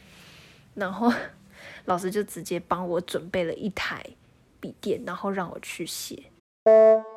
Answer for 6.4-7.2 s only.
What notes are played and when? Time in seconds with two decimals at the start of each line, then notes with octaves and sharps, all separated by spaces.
6.66 A3